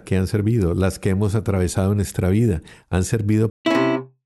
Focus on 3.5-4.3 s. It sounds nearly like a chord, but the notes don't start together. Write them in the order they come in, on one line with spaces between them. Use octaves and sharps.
E4 C#4 C3